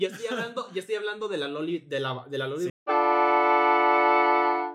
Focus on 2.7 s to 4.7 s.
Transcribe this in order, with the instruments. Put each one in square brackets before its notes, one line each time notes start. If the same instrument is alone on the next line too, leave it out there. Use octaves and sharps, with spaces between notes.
[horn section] D4 F4 A4 D5 F#5 B5